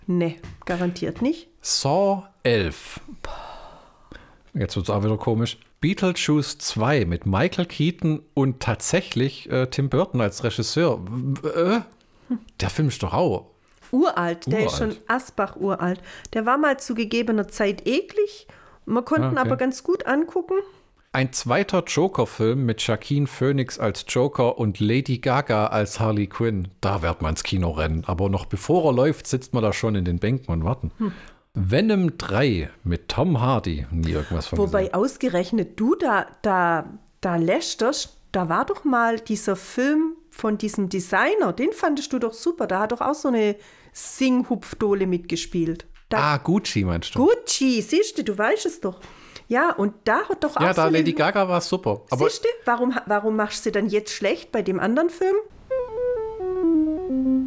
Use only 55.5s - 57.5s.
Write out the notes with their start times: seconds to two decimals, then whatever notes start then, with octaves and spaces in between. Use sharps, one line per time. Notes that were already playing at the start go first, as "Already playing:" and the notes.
55.70 C5
55.79 B4
55.88 A4
55.97 B4
56.16 A4
56.40 F#4
56.56 F#4
56.63 E4
56.74 D#4
56.86 D#4
56.97 F#4
57.09 C4
57.25 C4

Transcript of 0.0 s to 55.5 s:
Nee, garantiert nicht. Saw 11. Jetzt wird es auch wieder komisch. Beetlejuice 2 mit Michael Keaton und tatsächlich äh, Tim Burton als Regisseur. Äh? Der Film ist doch auch. Uralt, der ist Uralt. schon Asbach uralt. Der war mal zu gegebener Zeit eklig. Wir konnten Ah, okay. aber ganz gut angucken. Ein zweiter Joker-Film mit Joaquin Phoenix als Joker und Lady Gaga als Harley Quinn. Da wird man ins Kino rennen. Aber noch bevor er läuft, sitzt man da schon in den Bänken und warten. Venom 3 mit Tom Hardy. Nie irgendwas von gesehen. Wobei ausgerechnet du da, da, da lästerst, da war doch mal dieser Film von diesem Designer, den fandest du doch super. Da hat doch auch so eine Sing-Hupfdohle mitgespielt. Da, ah, Gucci meinst du? Gucci, siehst du, du weißt es doch. Ja, und da hat doch auch ja, so da eine- Lady Gaga war super. Aber Siehst du, warum, warum machst du dann jetzt schlecht bei dem anderen Film?